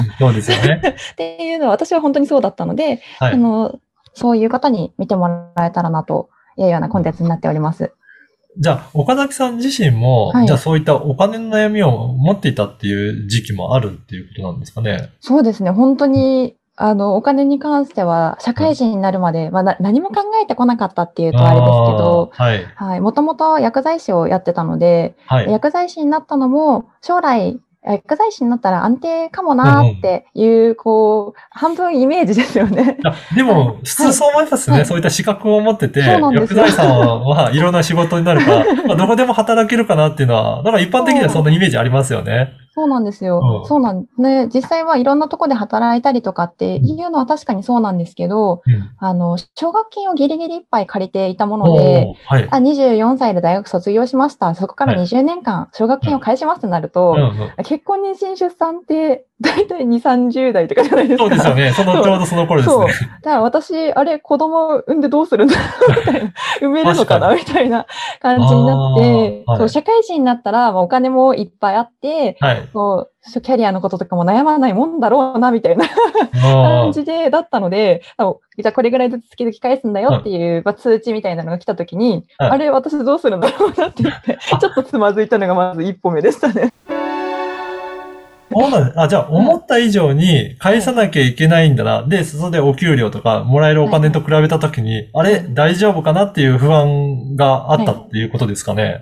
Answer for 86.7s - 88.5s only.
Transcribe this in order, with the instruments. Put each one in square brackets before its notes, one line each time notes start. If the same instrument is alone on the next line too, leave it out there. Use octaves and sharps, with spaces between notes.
[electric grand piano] D4 E4 C#5 [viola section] F#4 A5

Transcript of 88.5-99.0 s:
そうなんです。あ、じゃあ、思った以上に返さなきゃいけないんだな。で、そこでお給料とかもらえるお金と比べたときに、あれ、大丈夫かなっていう不安があったっていうことですかね。